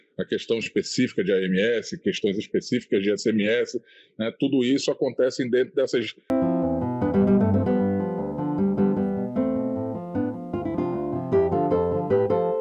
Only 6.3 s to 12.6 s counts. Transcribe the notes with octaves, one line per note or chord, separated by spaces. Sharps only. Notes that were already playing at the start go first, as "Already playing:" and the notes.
Already playing: C4 E4
F3
E2
B2
E2 B3 D4
G3 B3
B2
G3
G2 A3
A3 C4
F3
G3 B3
G2
F3
D2
D3 F3
D2 G3
D3 F3 G3 B3
E2 G3 B3
B2
E2 A3 C4
B2
A2
F3
A2 B3 D4
F3
D2 F4
E4
C3 F3 D4 F4
D2
C3 F3
F2 E4 G4
D3 F3 F4 A4
F2 A4 C5
D3 F3
A2 G4 B4
F3 A4 C5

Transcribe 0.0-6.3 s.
a questão específica de AMS, questões específicas de SMS, né, tudo isso acontece dentro dessas